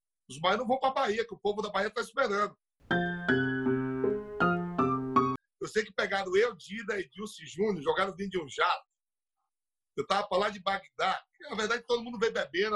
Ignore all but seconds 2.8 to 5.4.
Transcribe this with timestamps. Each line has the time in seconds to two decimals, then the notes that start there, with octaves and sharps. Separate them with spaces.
2.91 F3 G6 A6
3.29 C3 F#6 G#6
3.66 C3
4.04 G#3
4.40 F3 D#6 F6
4.78 C3 D6 E6
5.16 C3 C#6 D#6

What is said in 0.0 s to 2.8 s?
Os baianos vão para a Bahia, que o povo da Bahia está esperando.